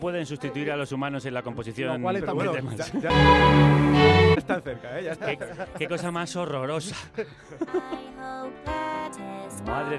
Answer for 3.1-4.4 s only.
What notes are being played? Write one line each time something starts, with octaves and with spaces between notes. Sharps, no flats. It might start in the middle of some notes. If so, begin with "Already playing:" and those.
Already playing: D2 D3 F#3 G#4 B4
F#2 E3 F#4 A4